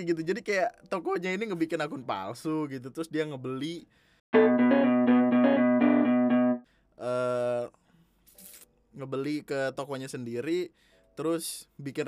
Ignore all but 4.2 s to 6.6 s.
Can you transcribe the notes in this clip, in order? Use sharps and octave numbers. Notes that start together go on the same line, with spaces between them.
B2 A4
B2
C#4
B2
B2 B3
B2
C#4
B2
B2 D4
B2
B2